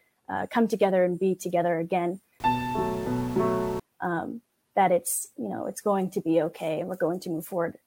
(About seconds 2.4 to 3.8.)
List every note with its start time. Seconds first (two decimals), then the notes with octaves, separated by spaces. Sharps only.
2.44 B2 A5
2.75 F#3 A3
3.06 B2
3.36 F#3 A3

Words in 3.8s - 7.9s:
um, that it's you know it's going to be okay we're going to move forward.